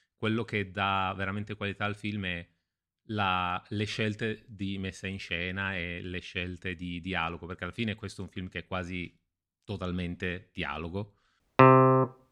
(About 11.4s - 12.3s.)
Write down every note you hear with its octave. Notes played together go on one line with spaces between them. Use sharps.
C3